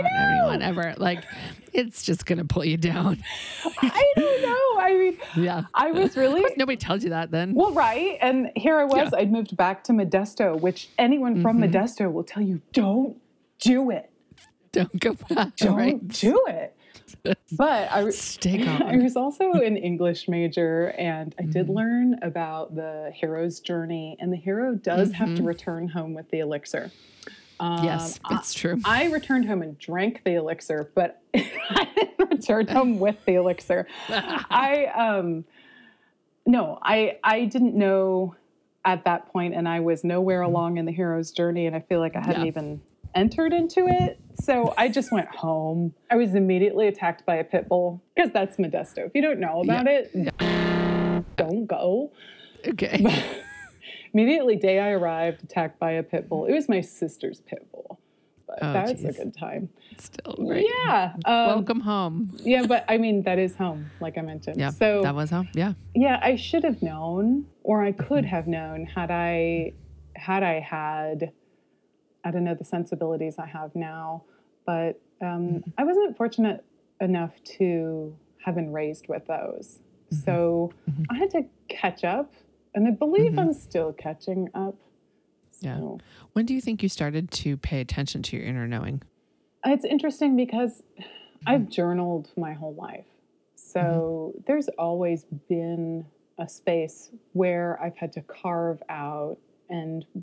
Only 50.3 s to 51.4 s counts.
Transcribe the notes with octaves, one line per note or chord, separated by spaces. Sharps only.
F3 G#3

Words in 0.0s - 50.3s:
Anyone ever like, it's just gonna pull you down. I don't know. I mean, Yeah, I was really nobody tells you that then. well, right. And here I was. Yeah. Mm-hmm. I'd moved back to Modesto, which anyone from Modesto will tell you don't do it. Don't go back. Don't right? do it. But I, Stay I was also an English major, and I Mm-hmm. did learn about the hero's journey. And the hero does have Mm-hmm. to return home with the elixir. yes, it's true. I returned home and drank the elixir, but I didn't return home with the elixir. I um no, I I didn't know at that point and I was nowhere along in the hero's journey and I feel like I hadn't Yeah. even entered into it. So I just went home. I was immediately attacked by a pit bull because that's Modesto. If you don't know about Yeah, it, yeah.